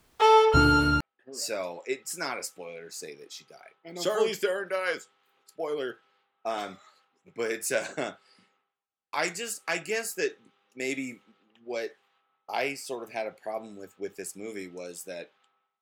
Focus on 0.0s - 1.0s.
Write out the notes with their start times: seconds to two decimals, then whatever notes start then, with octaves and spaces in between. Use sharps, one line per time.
0.20 A4
0.54 D2 A#2 D4 F6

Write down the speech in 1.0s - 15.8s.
Correct. So it's not a spoiler to say that she died. And Charlize Theron dies. Spoiler. Um, but uh, I just I guess that maybe what I sort of had a problem with with this movie was that,